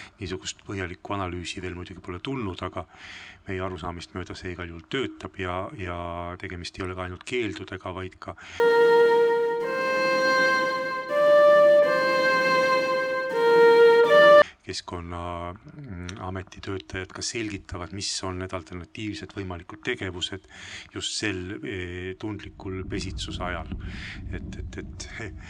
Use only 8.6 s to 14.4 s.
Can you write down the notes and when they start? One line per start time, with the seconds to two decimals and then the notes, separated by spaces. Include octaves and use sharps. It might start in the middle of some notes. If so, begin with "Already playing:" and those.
Already playing: A#4
9.65 C5
11.13 D5
11.86 C5
13.34 A#4
14.08 D5